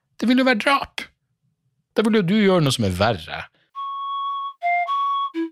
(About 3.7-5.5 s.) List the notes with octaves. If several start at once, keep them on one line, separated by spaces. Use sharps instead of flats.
C#6
F5
C#6
E4